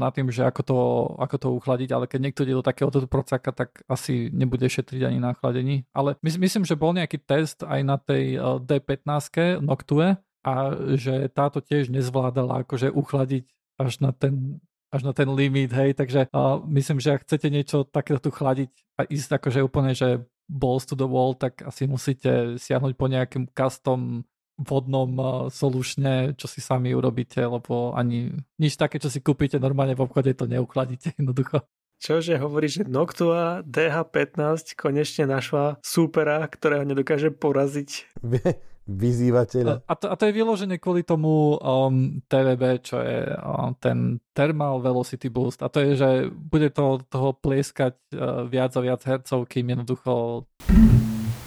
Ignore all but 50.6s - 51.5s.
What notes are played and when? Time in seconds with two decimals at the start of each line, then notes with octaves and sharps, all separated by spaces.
50.69 G3
50.76 A3
50.83 C#3
50.89 A2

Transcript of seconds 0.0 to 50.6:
nad tým, že ako to, ako to uchladiť, ale keď niekto ide do takéhoto procaka, tak asi nebude šetriť ani na chladení. Ale my, myslím, že bol nejaký test aj na tej eh, D15 Noctue a že táto tiež nezvládala akože uchladiť až na ten až na ten limit, hej, takže uh, myslím, že ak chcete niečo takéto tu chladiť a ísť akože úplne, že balls to the wall, tak asi musíte siahnuť po nejakým custom vodnom uh, solušne, čo si sami urobíte, lebo ani nič také, čo si kúpite normálne v obchode, to neuchladíte jednoducho. Čože hovorí, že Noctua DH15 konečne našla supera, ktorého nedokáže poraziť. Vyzývateľa. A to, a to je vyložené kvôli tomu um, TVB, čo je um, ten Thermal Velocity Boost. A to je, že bude to toho plieskať uh, viac a viac hercov, kým jednoducho